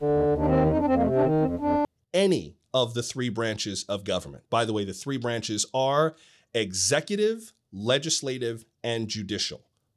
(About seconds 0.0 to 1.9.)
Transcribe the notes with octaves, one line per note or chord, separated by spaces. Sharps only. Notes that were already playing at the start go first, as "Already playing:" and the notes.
Already playing: D3
D#2
D#2
D4
D#3 C4
F2 D#4
D4
F2 C4
A#3
C3 A3
D4
D#3 C4
F2 C4
F2 D4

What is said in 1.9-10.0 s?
any of the three branches of government. By the way, the three branches are executive, legislative, and judicial.